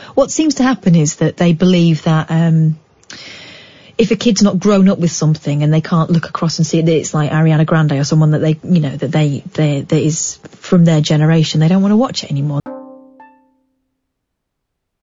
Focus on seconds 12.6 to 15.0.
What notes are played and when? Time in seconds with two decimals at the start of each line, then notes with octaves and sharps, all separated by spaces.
12.66 C4 D4
13.20 A5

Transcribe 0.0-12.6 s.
What seems to happen is that they believe that, um, if a kid's not grown up with something and they can't look across and see it, it's like Ariana Grande or someone that they, you know, that they, they, that is from their generation, they don't want to watch it anymore.